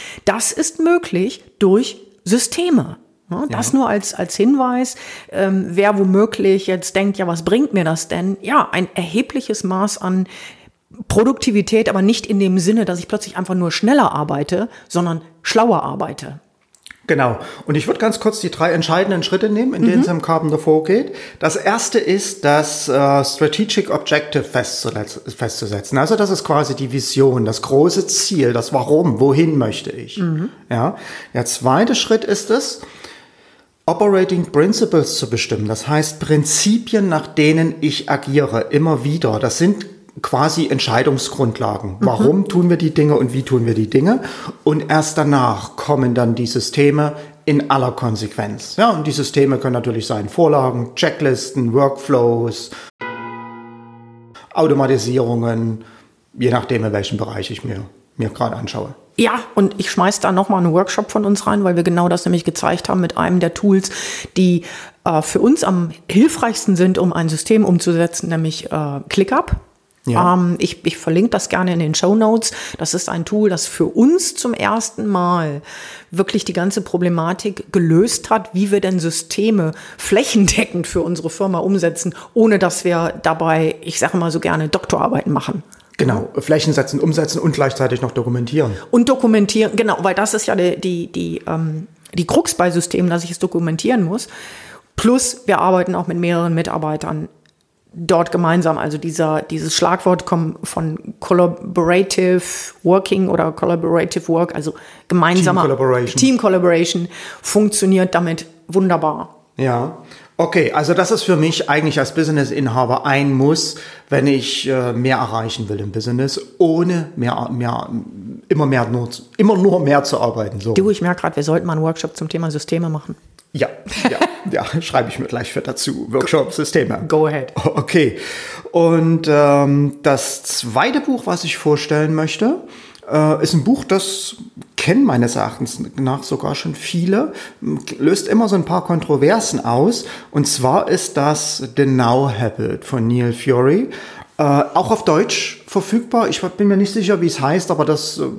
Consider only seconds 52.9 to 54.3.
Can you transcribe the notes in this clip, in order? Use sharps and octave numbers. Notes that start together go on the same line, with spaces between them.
A#2 G#4 B4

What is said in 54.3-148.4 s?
Automatisierungen, je nachdem, in welchem Bereich ich mir, mir gerade anschaue. Ja, und ich schmeiß da nochmal einen Workshop von uns rein, weil wir genau das nämlich gezeigt haben mit einem der Tools, die äh, für uns am hilfreichsten sind, um ein System umzusetzen, nämlich äh, ClickUp. Ja. Ähm, ich, ich verlinke das gerne in den Show Notes. Das ist ein Tool, das für uns zum ersten Mal wirklich die ganze Problematik gelöst hat, wie wir denn Systeme flächendeckend für unsere Firma umsetzen, ohne dass wir dabei, ich sage mal so gerne, Doktorarbeiten machen. Genau, Flächen setzen, umsetzen und gleichzeitig noch dokumentieren. Und dokumentieren, genau, weil das ist ja die, die, die, ähm, die Krux bei Systemen, dass ich es dokumentieren muss. Plus, wir arbeiten auch mit mehreren Mitarbeitern dort gemeinsam. Also dieser, dieses Schlagwort kommt von Collaborative Working oder Collaborative Work, also gemeinsamer Team Collaboration. Team Collaboration funktioniert damit wunderbar. Ja. Okay, also das ist für mich eigentlich als Business-Inhaber ein Muss, wenn ich äh, mehr erreichen will im Business, ohne mehr, mehr, immer mehr nur, immer nur mehr zu arbeiten. So. Du, ich merke gerade, wir sollten mal einen Workshop zum Thema Systeme machen. Ja, ja, ja, schreibe ich mir gleich für dazu. Workshop Systeme. Go ahead. Okay. Und ähm, das zweite Buch, was ich vorstellen möchte, äh, ist ein Buch, das kennen meines Erachtens nach sogar schon viele, löst immer so ein paar Kontroversen aus. Und zwar ist das The Now Habit von Neil Fury. Äh, auch auf Deutsch verfügbar. Ich bin mir nicht sicher, wie es heißt, aber das äh,